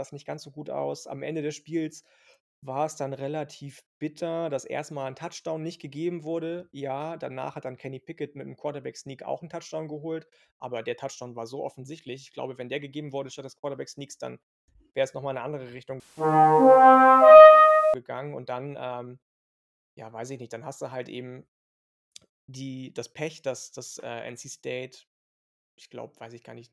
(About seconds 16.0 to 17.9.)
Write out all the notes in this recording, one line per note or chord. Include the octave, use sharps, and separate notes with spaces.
D#3
C4
D#5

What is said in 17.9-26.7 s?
gegangen und dann, ähm, ja, weiß ich nicht, dann hast du halt eben die das Pech, dass dass, äh, NC State, ich glaube, weiß ich gar nicht,